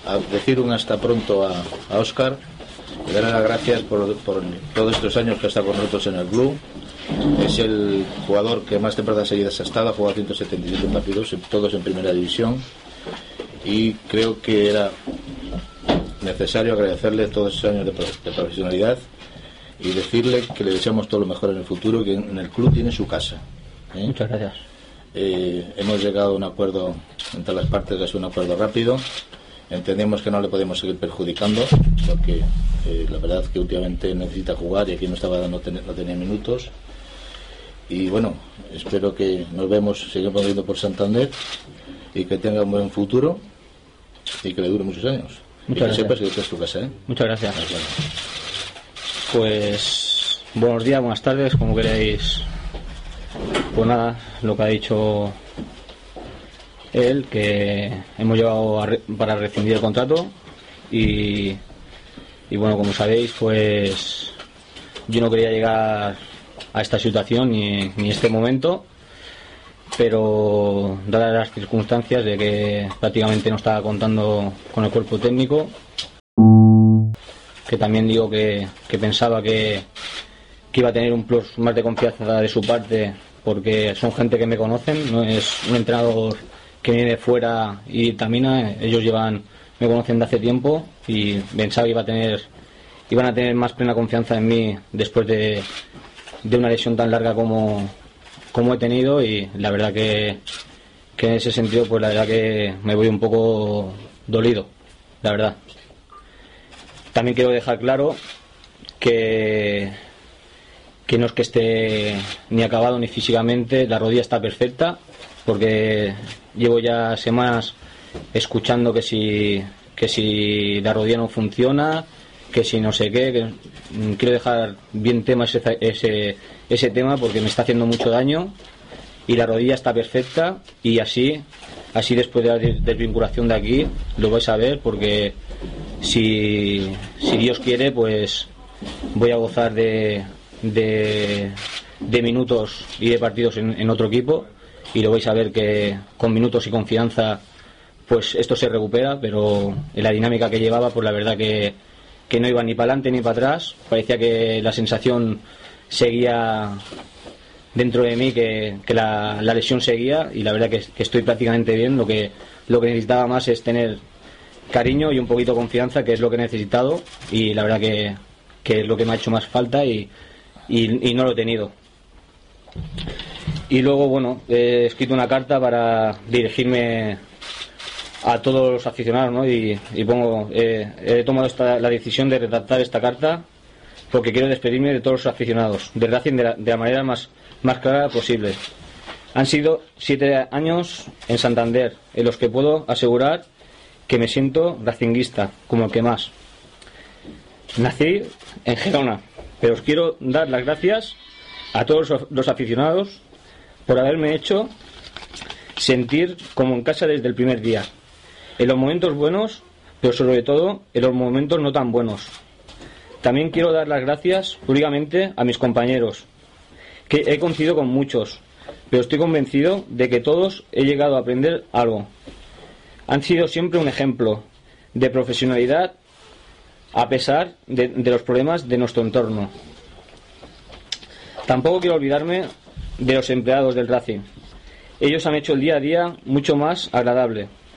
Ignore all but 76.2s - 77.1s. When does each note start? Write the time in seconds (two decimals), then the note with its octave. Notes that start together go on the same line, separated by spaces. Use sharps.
76.38 A2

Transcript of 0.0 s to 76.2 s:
decir un hasta pronto a, a Óscar y darle las gracias por, por todos estos años que está con nosotros en el club Es el jugador que más temporadas seguidas ha estado, ha jugado 177 partidos, todos en primera división. Y creo que era necesario agradecerle todos esos años de, de profesionalidad y decirle que le deseamos todo lo mejor en el futuro, que en el club tiene su casa. ¿eh? Muchas gracias. Eh, hemos llegado a un acuerdo entre las partes, sido un acuerdo rápido. Entendemos que no le podemos seguir perjudicando, porque eh, la verdad que últimamente necesita jugar y aquí no estaba no, ten- no tenía minutos. Y bueno, espero que nos vemos, seguimos viendo por Santander y que tenga un buen futuro y que le dure muchos años. Y Muchas que gracias. sepas que esta es tu casa, ¿eh? Muchas gracias. Pues buenos días, buenas tardes, como queréis. Pues nada, lo que ha dicho él, que hemos llevado a re- para rescindir el contrato y, y bueno, como sabéis, pues yo no quería llegar a esta situación ni, ni este momento, pero dadas las circunstancias de que prácticamente no estaba contando con el cuerpo técnico,